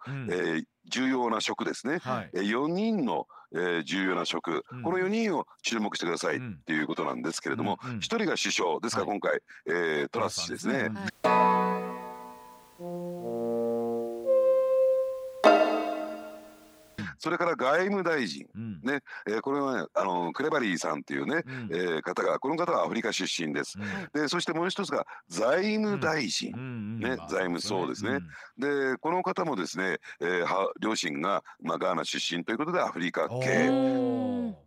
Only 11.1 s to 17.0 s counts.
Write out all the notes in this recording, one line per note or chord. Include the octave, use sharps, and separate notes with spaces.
F#3 B3 A4 D#5
F3
A#2
C5
A3 D#4 F5